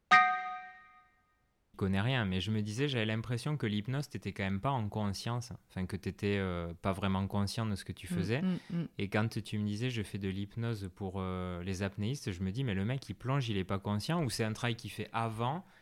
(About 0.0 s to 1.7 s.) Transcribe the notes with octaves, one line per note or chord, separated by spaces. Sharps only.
F#5 D#6 G6 A#6 C7 D7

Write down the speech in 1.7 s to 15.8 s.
connais rien, mais je me disais, j'avais l'impression que l'hypnose, t'étais quand même pas en conscience, enfin, que t'étais euh, pas vraiment conscient de ce que tu mm, faisais. Mm, mm. Et quand tu me disais, je fais de l'hypnose pour euh, les apnéistes, je me dis, mais le mec, il plonge, il est pas conscient, ou c'est un travail qu'il fait avant